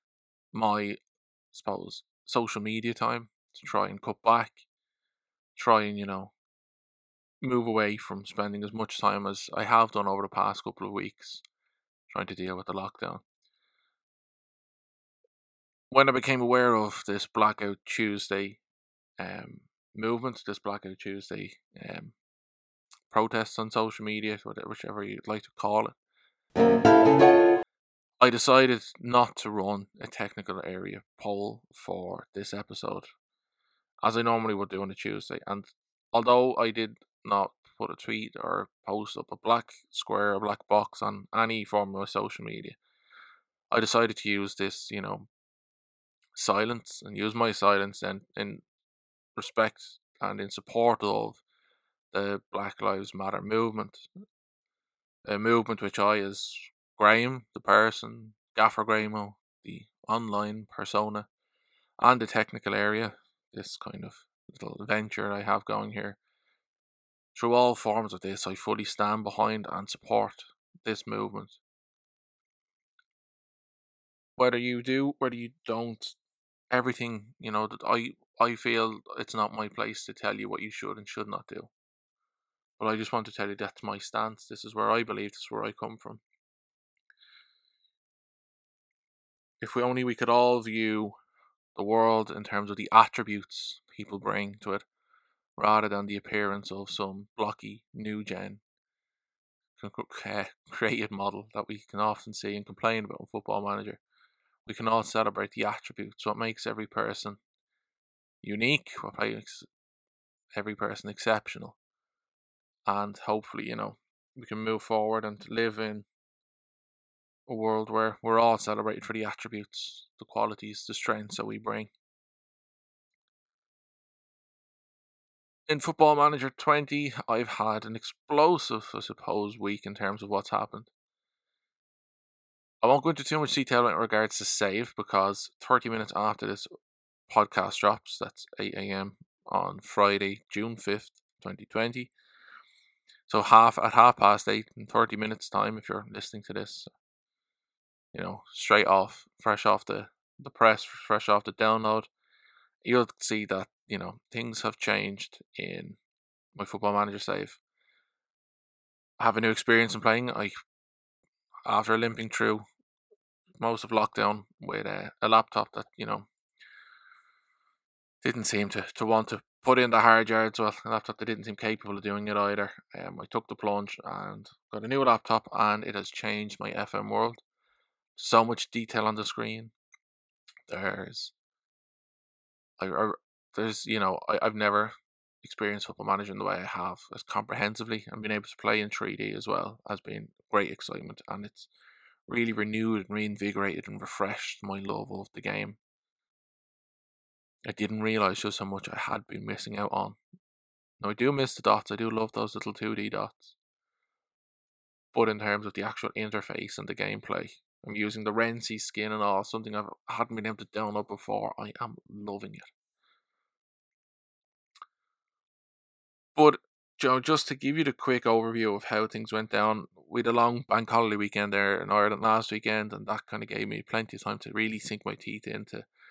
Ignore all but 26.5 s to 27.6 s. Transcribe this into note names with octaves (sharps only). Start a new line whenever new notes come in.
F#2 C3 D#3 A#3
E4 G4 A4 C5 E5 F5
C#3 G#4 A4
F4 A4 C#5 D#5 E5 F#5